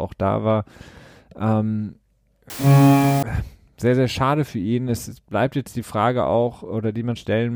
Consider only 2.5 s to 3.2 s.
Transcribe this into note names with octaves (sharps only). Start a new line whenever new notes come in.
C#3